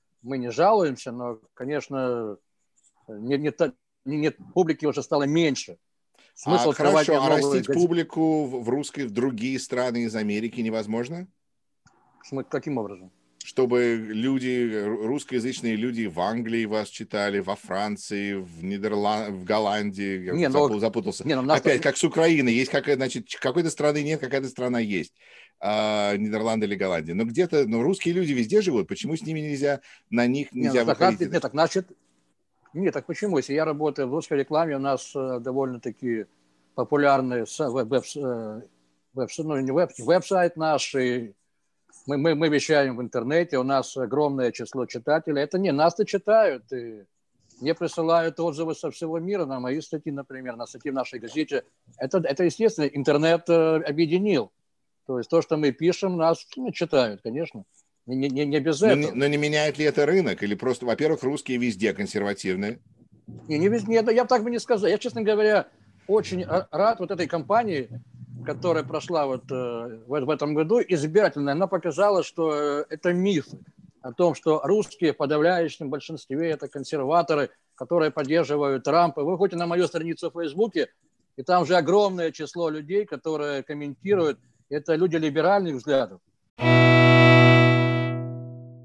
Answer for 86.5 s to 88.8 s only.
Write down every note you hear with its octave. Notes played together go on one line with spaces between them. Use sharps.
B2 E4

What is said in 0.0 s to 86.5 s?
мы не жалуемся, но, конечно, нет, нет, нет, публики уже стало меньше. Смысл а хорошо, а растить газеты. публику в русской, в другие страны из Америки невозможно? Каким образом? Чтобы люди, русскоязычные люди в Англии вас читали, во Франции, в Нидерландах, в Голландии, не, запу- но... запутался. Не, ну, Опять, как с Украиной, есть какая, значит, какой-то страны нет, какая-то страна есть, а, Нидерланды или Голландия. Но где-то, ну, русские люди везде живут, почему с ними нельзя, на них нельзя не, ну, выходить? Так, нет, так, значит, нет, так почему? Если я работаю в русской рекламе, у нас э, довольно-таки популярный веб, веб, э, веб, ну, не веб, веб-сайт наш, и мы, мы, мы вещаем в интернете, у нас огромное число читателей. Это не нас-то читают, и мне присылают отзывы со всего мира на мои статьи, например, на статьи в нашей газете. Это, это естественно, интернет э, объединил. То есть то, что мы пишем, нас ну, читают, конечно. Не, не, не без но, этого. Но не меняет ли это рынок? Или просто, во-первых, русские везде консервативные? Не, не везде. Я так бы не сказал. Я, честно говоря, очень рад вот этой компании, которая прошла вот э, в, в этом году, избирательная, она показала, что э, это мифы о том, что русские в подавляющем большинстве это консерваторы, которые поддерживают Трампа. Вы ходите на мою страницу в Фейсбуке, и там же огромное число людей, которые комментируют. Это люди либеральных взглядов.